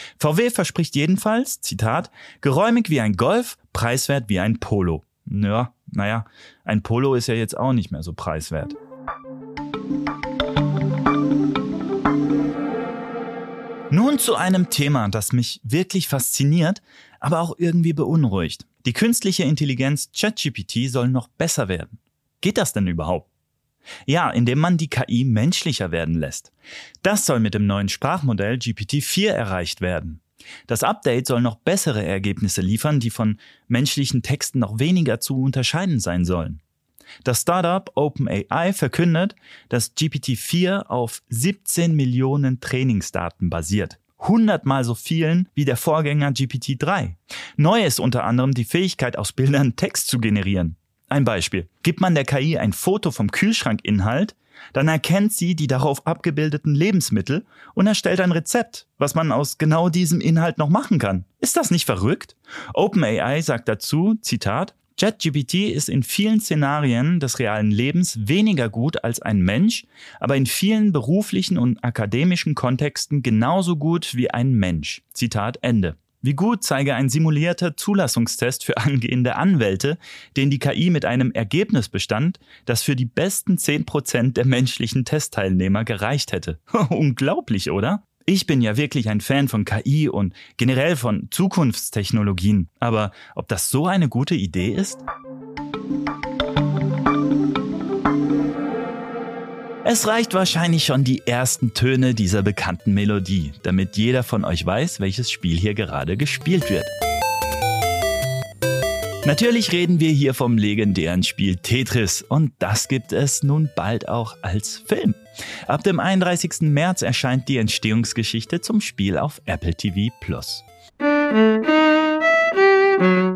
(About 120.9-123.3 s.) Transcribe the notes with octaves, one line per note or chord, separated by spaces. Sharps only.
D4
A3
D#4
E5
G4
F#3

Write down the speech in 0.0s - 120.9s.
VW verspricht jedenfalls, Zitat, geräumig wie ein Golf, preiswert wie ein Polo. Ja, naja, ein Polo ist ja jetzt auch nicht mehr so preiswert. Nun zu einem Thema, das mich wirklich fasziniert, aber auch irgendwie beunruhigt. Die künstliche Intelligenz ChatGPT soll noch besser werden. Geht das denn überhaupt? Ja, indem man die KI menschlicher werden lässt. Das soll mit dem neuen Sprachmodell GPT-4 erreicht werden. Das Update soll noch bessere Ergebnisse liefern, die von menschlichen Texten noch weniger zu unterscheiden sein sollen. Das Startup OpenAI verkündet, dass GPT-4 auf 17 Millionen Trainingsdaten basiert. 100 mal so vielen wie der Vorgänger GPT-3. Neu ist unter anderem die Fähigkeit, aus Bildern Text zu generieren. Ein Beispiel. Gibt man der KI ein Foto vom Kühlschrankinhalt, dann erkennt sie die darauf abgebildeten Lebensmittel und erstellt ein Rezept, was man aus genau diesem Inhalt noch machen kann. Ist das nicht verrückt? OpenAI sagt dazu, Zitat, ChatGPT ist in vielen Szenarien des realen Lebens weniger gut als ein Mensch, aber in vielen beruflichen und akademischen Kontexten genauso gut wie ein Mensch. Zitat Ende. Wie gut zeige ein simulierter Zulassungstest für angehende Anwälte, den die KI mit einem Ergebnis bestand, das für die besten 10% der menschlichen Testteilnehmer gereicht hätte. Unglaublich, oder? Ich bin ja wirklich ein Fan von KI und generell von Zukunftstechnologien, aber ob das so eine gute Idee ist? Es reicht wahrscheinlich schon die ersten Töne dieser bekannten Melodie, damit jeder von euch weiß, welches Spiel hier gerade gespielt wird. Natürlich reden wir hier vom legendären Spiel Tetris und das gibt es nun bald auch als Film. Ab dem 31. März erscheint die Entstehungsgeschichte zum Spiel auf Apple TV Plus.